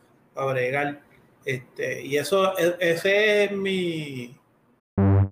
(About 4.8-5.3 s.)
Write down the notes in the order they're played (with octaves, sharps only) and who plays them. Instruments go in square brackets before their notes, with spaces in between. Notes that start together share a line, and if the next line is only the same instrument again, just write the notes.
[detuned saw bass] G2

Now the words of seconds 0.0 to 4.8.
bregar. Este, y eso, e, ese es mi,